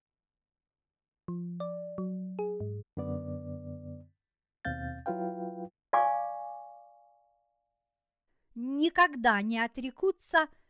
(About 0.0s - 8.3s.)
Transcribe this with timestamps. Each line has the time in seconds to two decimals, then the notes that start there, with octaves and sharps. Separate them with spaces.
1.28 F3
1.60 D5
1.98 F#3
2.39 G#4
2.60 G#2
2.97 F#2 D3 B3 D5
4.65 D#2 B2 C4 F5 G6 A6
5.06 F#3 E4 F4 B4 F5 G5
5.93 D5 F5 G#5 C#6 D6